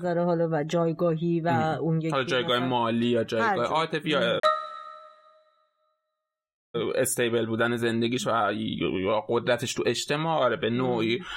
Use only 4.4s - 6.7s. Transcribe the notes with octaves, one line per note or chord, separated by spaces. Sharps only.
D#5 D#6 E6